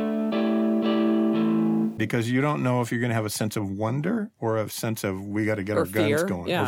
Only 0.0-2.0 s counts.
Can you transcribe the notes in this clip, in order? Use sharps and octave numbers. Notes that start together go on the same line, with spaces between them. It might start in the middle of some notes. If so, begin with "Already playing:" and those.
Already playing: A3 D4 A4 E5
A3 E4 G4 D5
A3 E4 G4 D5
E2 E3 A3